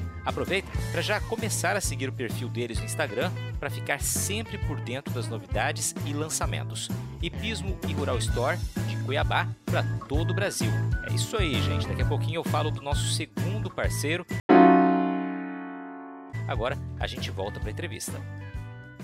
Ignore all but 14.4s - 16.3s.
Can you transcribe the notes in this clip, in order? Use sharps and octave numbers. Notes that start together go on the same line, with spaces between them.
F#3 A3 C#4 D#4 F4